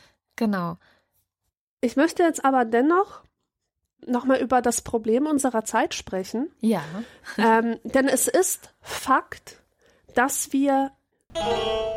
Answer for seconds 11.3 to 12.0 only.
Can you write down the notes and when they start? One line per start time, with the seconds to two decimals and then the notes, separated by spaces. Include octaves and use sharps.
11.35 E4
11.40 G#3
11.46 A#3
11.51 G4
11.56 A3